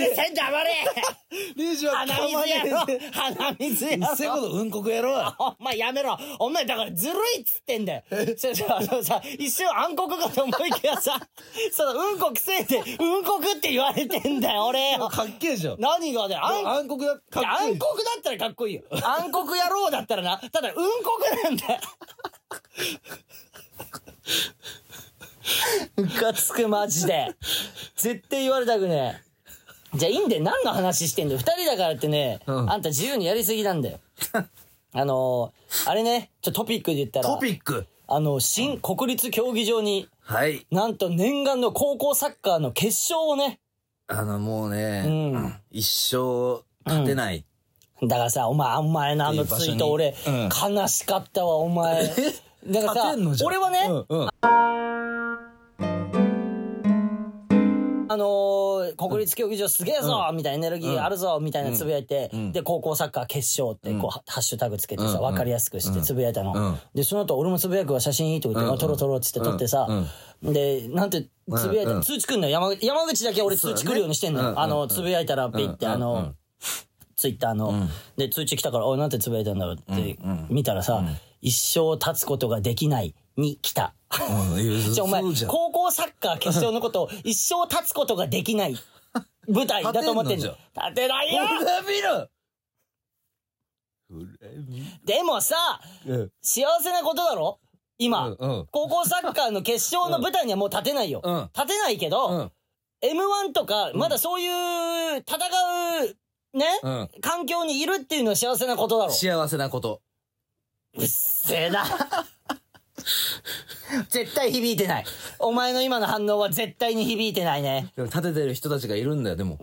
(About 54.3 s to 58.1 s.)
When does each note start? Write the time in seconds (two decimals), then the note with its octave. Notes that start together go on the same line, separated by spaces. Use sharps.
54.43 A#3
55.79 G2 F3 D#5
56.13 G3 A3 B3 C4 G4 A4
56.84 G#3 A3
57.50 G#3 C4 D4 A4 B4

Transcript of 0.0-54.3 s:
うでるせえ黙れレイジは鼻水やろ。鼻水やろうっせえこと、うんこくやろう。お前やめろお前だからずるいっつってんだよそうそうあのさ、一瞬暗黒かと思いきやさ、そのうんこくせえで、うんこくって言われてんだよ、俺よ。かっけえじゃん。何がだよ、暗暗黒だ、暗黒だったらかっこいいよ。暗黒野郎だったらな、ただ、うんこくなんだよ。ムカつくマジで。絶対言われたくねえ。じゃあいいんだよ。何の話してんだよ。二人だからってね、うんあんた自由にやりすぎなんだよ。あのー、あれね、ちょ、トピックで言ったら、トピック。あの、新国立競技場に、はい。なんと念願の高校サッカーの決勝をね、あの、もうね、うん一生勝てない。だからさ、お前、お前のあのツイート俺、悲しかったわ、お前。だからさ俺はね、うんうん。